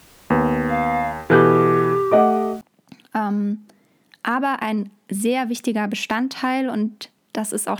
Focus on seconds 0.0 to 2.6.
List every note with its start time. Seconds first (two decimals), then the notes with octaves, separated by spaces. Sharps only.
0.30 D#2 B3
0.69 F5
1.30 B2 E3 G4 A4 F#6 G6
2.11 A3 D#5 F#5 D6